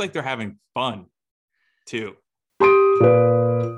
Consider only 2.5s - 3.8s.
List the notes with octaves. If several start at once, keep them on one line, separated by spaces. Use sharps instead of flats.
G4 C6 D#6 D7
A#2 B4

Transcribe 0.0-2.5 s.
like they're having fun too.